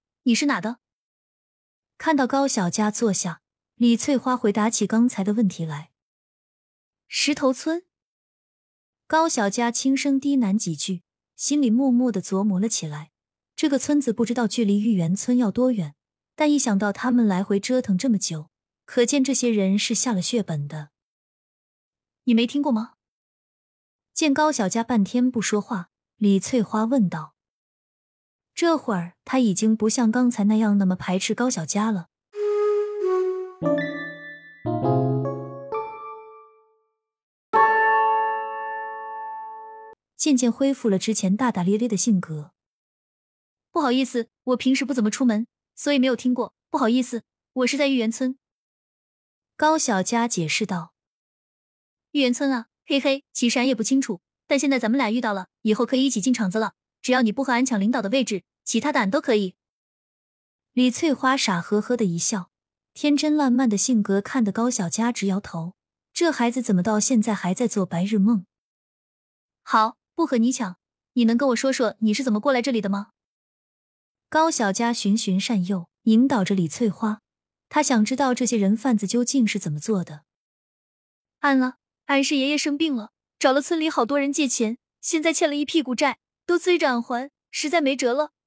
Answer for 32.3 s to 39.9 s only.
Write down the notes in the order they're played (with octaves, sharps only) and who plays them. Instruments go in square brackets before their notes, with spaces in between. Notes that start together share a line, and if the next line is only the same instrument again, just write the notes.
[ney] G#4
F#4
[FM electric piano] E3 C#4 D4 E4 D5
A6 B6
A#2 D#4 F4
C3 C4 E4 F4 G#4
C#5
A4 D6
[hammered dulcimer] A4 C#5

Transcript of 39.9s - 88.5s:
渐渐恢复了之前大大咧咧的性格。不好意思，我平时不怎么出门，所以没有听过。不好意思，我是在玉园村。高小佳解释道：“玉园村啊，嘿嘿，其实俺也不清楚，但现在咱们俩遇到了，以后可以一起进厂子了。只要你不和俺抢领导的位置，其他的俺都可以。”李翠花傻呵呵的一笑，天真烂漫的性格看得高小佳直摇头。这孩子怎么到现在还在做白日梦？好，不和你抢，你能跟我说说你是怎么过来这里的吗？高小佳循循善诱。引导着李翠花，他想知道这些人贩子究竟是怎么做的。俺了，俺是爷爷生病了，找了村里好多人借钱，现在欠了一屁股债，都催着俺还，实在没辙了。